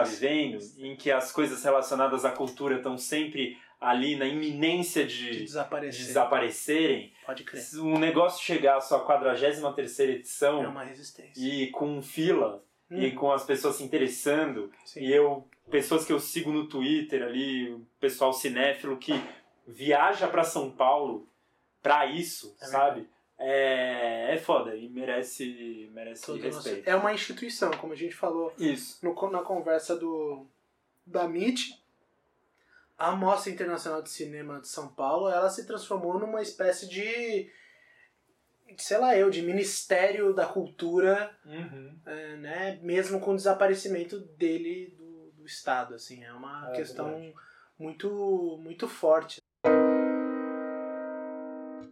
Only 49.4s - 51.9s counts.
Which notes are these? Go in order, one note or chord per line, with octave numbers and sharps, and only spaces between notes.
C4 D#4 A#4 B4